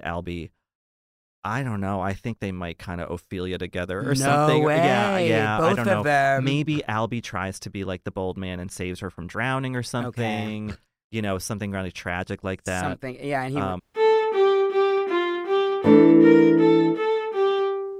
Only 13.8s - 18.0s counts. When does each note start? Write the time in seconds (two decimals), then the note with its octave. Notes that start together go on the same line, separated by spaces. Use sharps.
13.97 A4
14.34 G4
14.72 G4
15.09 F4
15.46 G4
15.84 E3 A3 D4 A4
16.22 A#4
16.59 A4
16.96 A4
17.34 G4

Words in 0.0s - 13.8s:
Albie. I don't know. I think they might kind of Ophelia together or No something. Yeah, way. yeah. I Both don't of know. them. Maybe Albie tries to be like the bold man and saves her from drowning or something. You know, something really tragic like that. Something, yeah, and he Um,